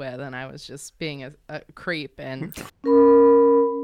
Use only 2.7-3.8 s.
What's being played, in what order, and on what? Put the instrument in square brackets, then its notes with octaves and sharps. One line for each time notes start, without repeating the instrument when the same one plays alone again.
[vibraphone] C#4 A#4 B5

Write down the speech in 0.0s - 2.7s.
with, and I was just being a, a creep and